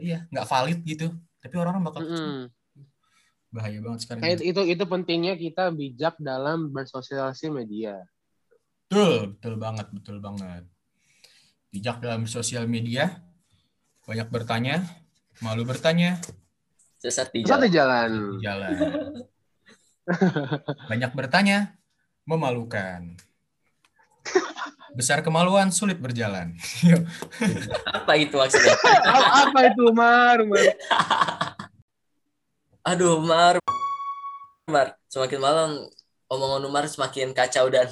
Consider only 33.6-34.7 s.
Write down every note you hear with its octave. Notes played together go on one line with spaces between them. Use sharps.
C#6